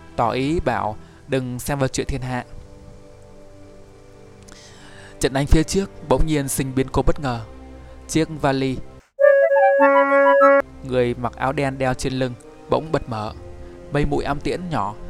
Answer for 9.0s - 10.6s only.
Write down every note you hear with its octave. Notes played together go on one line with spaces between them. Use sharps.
C#5 D5
E5
C#5 A5
G5
C#4 A5
B5
C#5 C#6
B5
C#4 E6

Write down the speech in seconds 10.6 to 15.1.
người mặc áo đen đeo trên lưng bỗng bật mở. mấy mũi ám tiễn nhỏ